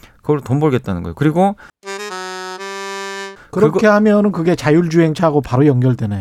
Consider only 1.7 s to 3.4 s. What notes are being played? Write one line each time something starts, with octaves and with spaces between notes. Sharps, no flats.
G3
G#3
F#3
G3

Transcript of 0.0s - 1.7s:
그걸로 돈 벌겠다는 거예요. 그리고